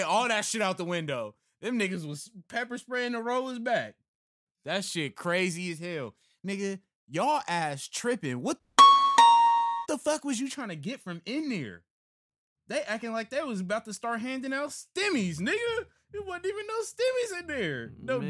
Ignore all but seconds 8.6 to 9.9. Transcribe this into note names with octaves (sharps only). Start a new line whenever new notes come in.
C#6
A#5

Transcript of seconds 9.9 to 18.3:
the fuck was you trying to get from in there? They acting like they was about to start handing out stimmies, nigga. It wasn't even no stimmies in there. No Man.